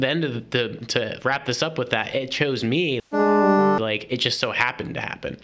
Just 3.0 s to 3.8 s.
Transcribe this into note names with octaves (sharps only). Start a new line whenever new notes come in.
G#3 D4
G3
D3